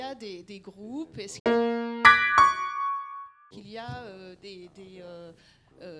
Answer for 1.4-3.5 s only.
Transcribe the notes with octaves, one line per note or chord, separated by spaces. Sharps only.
A#3
D6 F#6 G#6 A#6 B6 D7
C#6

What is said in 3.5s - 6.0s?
qu'il y a des